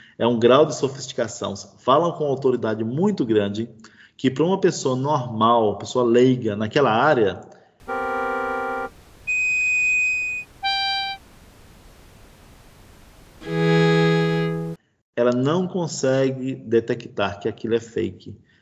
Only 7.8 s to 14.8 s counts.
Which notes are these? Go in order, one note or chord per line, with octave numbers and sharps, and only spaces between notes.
B3 C4 G4 A#4
D#7
G5
E3 G#4